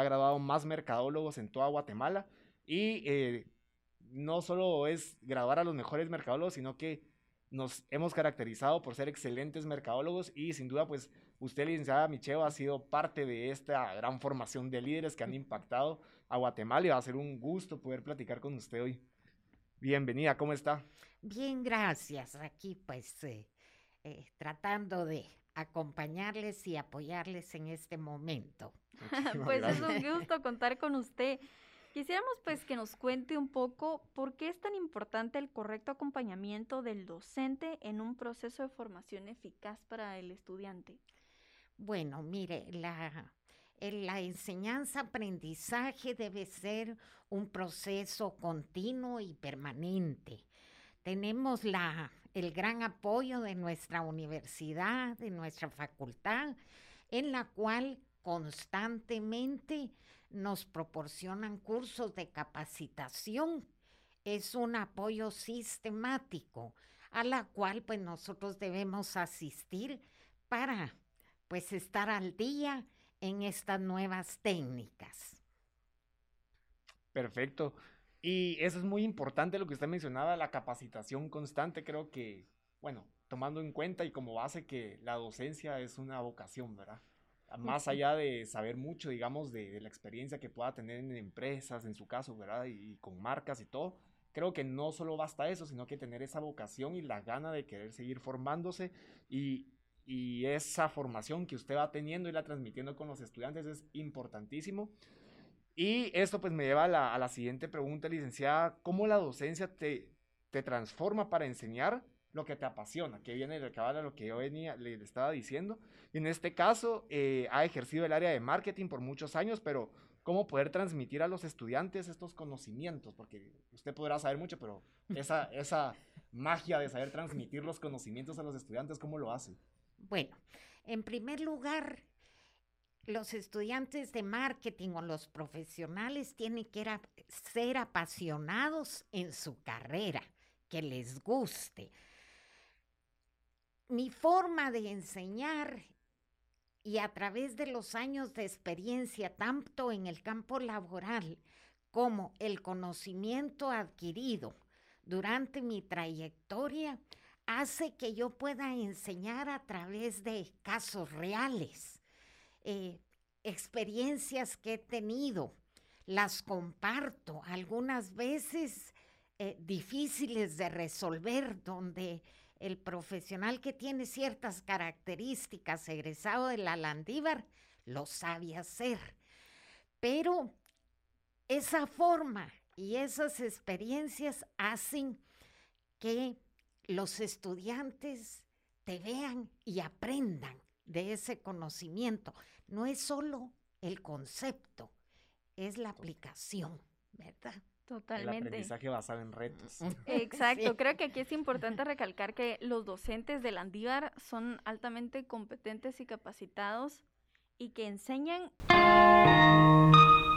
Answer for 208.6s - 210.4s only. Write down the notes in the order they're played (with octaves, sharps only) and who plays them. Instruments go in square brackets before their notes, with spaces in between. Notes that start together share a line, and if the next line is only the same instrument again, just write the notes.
[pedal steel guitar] G#3 F4
D#3 A#5
D#6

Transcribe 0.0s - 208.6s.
graduado más mercadólogos en toda Guatemala y eh, no solo es graduar a los mejores mercadólogos, sino que nos hemos caracterizado por ser excelentes mercadólogos y sin duda pues usted licenciada Micheo ha sido parte de esta gran formación de líderes que han impactado a Guatemala y va a ser un gusto poder platicar con usted hoy. Bienvenida, ¿cómo está? Bien, gracias. Aquí pues eh, eh, tratando de acompañarles y apoyarles en este momento. pues es un gusto contar con usted. Quisiéramos pues que nos cuente un poco por qué es tan importante el correcto acompañamiento del docente en un proceso de formación eficaz para el estudiante. Bueno, mire, la, la enseñanza-aprendizaje debe ser un proceso continuo y permanente. Tenemos la, el gran apoyo de nuestra universidad, de nuestra facultad, en la cual constantemente nos proporcionan cursos de capacitación. Es un apoyo sistemático a la cual pues nosotros debemos asistir para pues estar al día en estas nuevas técnicas. Perfecto. Y eso es muy importante lo que usted mencionaba, la capacitación constante. Creo que, bueno, tomando en cuenta y como base que la docencia es una vocación, ¿verdad? Más allá de saber mucho, digamos, de, la experiencia que pueda tener en empresas, en su caso, ¿verdad? Y, y, con marcas y todo, creo que no solo basta eso, sino que tener esa vocación y la gana de querer seguir formándose y, y esa formación que usted va teniendo y la transmitiendo con los estudiantes es importantísimo. Y esto pues me lleva a la, siguiente pregunta, licenciada, ¿cómo la docencia te, te transforma para enseñar lo que te apasiona? Que viene de cabal a lo que yo venía, le, estaba diciendo. En este caso, eh, ha ejercido el área de marketing por muchos años, pero ¿cómo poder transmitir a los estudiantes estos conocimientos? Porque usted podrá saber mucho, pero esa, esa magia de saber transmitir los conocimientos a los estudiantes, ¿cómo lo hace? Bueno, en primer lugar, los estudiantes de marketing o los profesionales tienen que ser apasionados en su carrera, que les guste. Mi forma de enseñar y a través de los años de experiencia, tanto en el campo laboral como el conocimiento adquirido durante mi trayectoria, hace que yo pueda enseñar a través de casos reales, eh, experiencias que he tenido, las comparto, algunas veces eh, difíciles de resolver, donde el profesional que tiene ciertas características egresado de la Landívar lo sabe hacer. Pero esa forma y esas experiencias hacen que los estudiantes te vean y aprendan de ese conocimiento. No es solo el concepto, es la aplicación, ¿verdad? Totalmente. El aprendizaje basado en retos. Exacto, creo que aquí es importante recalcar que los docentes del Andívar son altamente competentes y capacitados y que enseñan